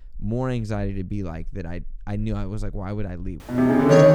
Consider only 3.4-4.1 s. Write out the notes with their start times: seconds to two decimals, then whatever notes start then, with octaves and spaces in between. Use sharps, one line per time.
3.49 B2
3.58 C3
3.70 C#3
3.79 D3
3.89 D#3 C#5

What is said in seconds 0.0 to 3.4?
more anxiety to be like that. I I knew I was like why would I leave?